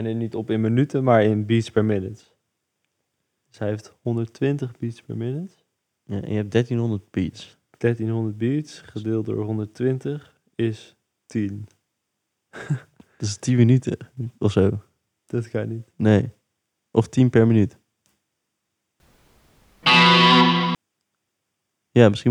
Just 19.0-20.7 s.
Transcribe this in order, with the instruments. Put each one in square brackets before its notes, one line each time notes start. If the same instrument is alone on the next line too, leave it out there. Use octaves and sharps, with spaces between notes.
[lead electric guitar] B2 [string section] F3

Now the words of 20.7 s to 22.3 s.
Ja, misschien